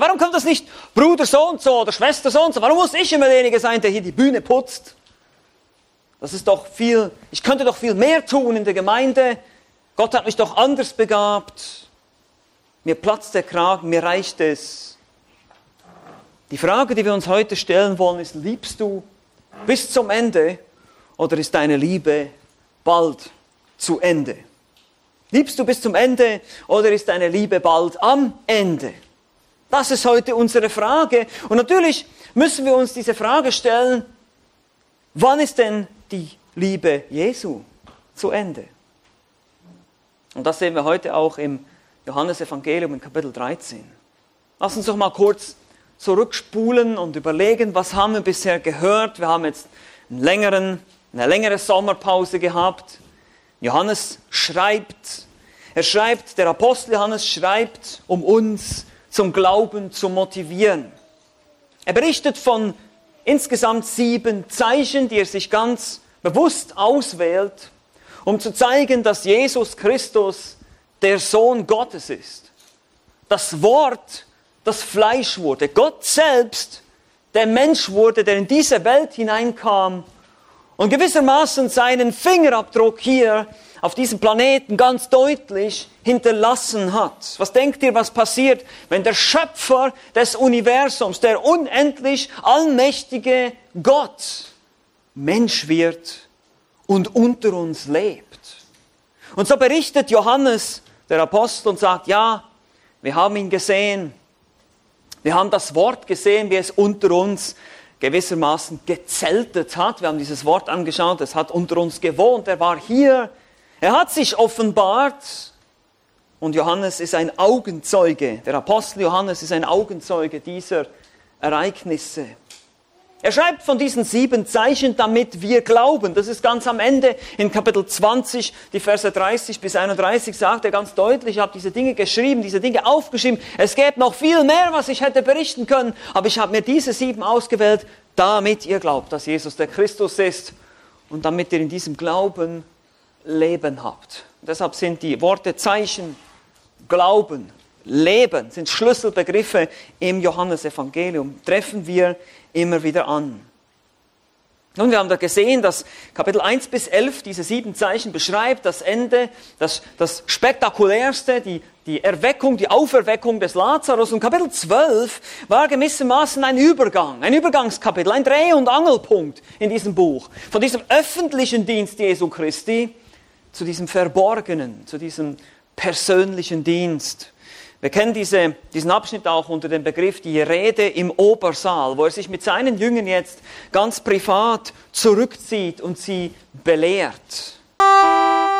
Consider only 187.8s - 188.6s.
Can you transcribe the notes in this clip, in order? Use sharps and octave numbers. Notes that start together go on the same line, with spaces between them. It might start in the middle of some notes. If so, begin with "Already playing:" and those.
Already playing: G4 G5
E4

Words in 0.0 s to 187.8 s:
Warum kommt das nicht Bruder so und so oder Schwester so und so? Warum muss ich immer derjenige sein, der hier die Bühne putzt? Das ist doch viel, ich könnte doch viel mehr tun in der Gemeinde. Gott hat mich doch anders begabt. Mir platzt der Kragen, mir reicht es. Die Frage, die wir uns heute stellen wollen, ist, liebst du bis zum Ende oder ist deine Liebe bald zu Ende? Liebst du bis zum Ende oder ist deine Liebe bald am Ende? Das ist heute unsere Frage. Und natürlich müssen wir uns diese Frage stellen, wann ist denn die Liebe Jesu zu Ende? Und das sehen wir heute auch im Johannesevangelium in Kapitel 13. Lass uns doch mal kurz zurückspulen und überlegen, was haben wir bisher gehört. Wir haben jetzt einen längeren, eine längere Sommerpause gehabt. Johannes schreibt, er schreibt, der Apostel Johannes schreibt, um uns zum Glauben zu motivieren. Er berichtet von insgesamt sieben Zeichen, die er sich ganz bewusst auswählt, um zu zeigen, dass Jesus Christus der Sohn Gottes ist. Das Wort, das Fleisch wurde. Gott selbst, der Mensch wurde, der in diese Welt hineinkam und gewissermaßen seinen Fingerabdruck hier auf diesem Planeten ganz deutlich hinterlassen hat. Was denkt ihr, was passiert, wenn der Schöpfer des Universums, der unendlich allmächtige Gott, Mensch wird und unter uns lebt. Und so berichtet Johannes, der Apostel, und sagt, ja, wir haben ihn gesehen, wir haben das Wort gesehen, wie es unter uns gewissermaßen gezeltet hat. Wir haben dieses Wort angeschaut, es hat unter uns gewohnt, er war hier, er hat sich offenbart. Und Johannes ist ein Augenzeuge, der Apostel Johannes ist ein Augenzeuge dieser Ereignisse. Er schreibt von diesen sieben Zeichen, damit wir glauben. Das ist ganz am Ende in Kapitel 20, die Verse 30 bis 31, sagt er ganz deutlich, ich habe diese Dinge geschrieben, diese Dinge aufgeschrieben. Es gäbe noch viel mehr, was ich hätte berichten können, aber ich habe mir diese sieben ausgewählt, damit ihr glaubt, dass Jesus der Christus ist und damit ihr in diesem Glauben Leben habt. Und deshalb sind die Worte Zeichen, Glauben, Leben, sind Schlüsselbegriffe im Johannesevangelium. Treffen wir immer wieder an. Nun, wir haben da gesehen, dass Kapitel 1 bis 11 diese sieben Zeichen beschreibt, das Ende, das, das spektakulärste, die, die Erweckung, die Auferweckung des Lazarus. Und Kapitel 12 war gewissermaßen ein Übergang, ein Übergangskapitel, ein Dreh- und Angelpunkt in diesem Buch. Von diesem öffentlichen Dienst Jesu Christi zu diesem verborgenen, zu diesem persönlichen Dienst. Wir kennen diese, diesen Abschnitt auch unter dem Begriff die Rede im Obersaal, wo er sich mit seinen Jüngern jetzt ganz privat zurückzieht und sie belehrt.